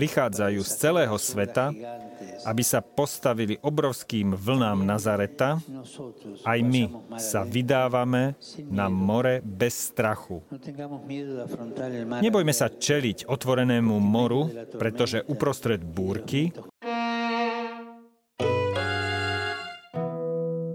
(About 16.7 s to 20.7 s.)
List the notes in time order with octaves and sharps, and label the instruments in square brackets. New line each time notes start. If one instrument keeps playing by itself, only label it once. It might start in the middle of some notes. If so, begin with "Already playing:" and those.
[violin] A#3
[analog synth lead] G2 [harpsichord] B2 A4 [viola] B4
[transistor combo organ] F#4 G#4 [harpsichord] C#5 [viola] F5
[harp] E3 B3